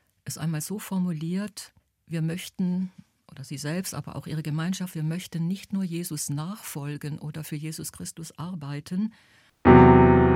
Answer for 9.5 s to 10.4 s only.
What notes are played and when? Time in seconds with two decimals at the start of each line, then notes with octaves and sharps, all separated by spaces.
9.65 E2 C3 F#3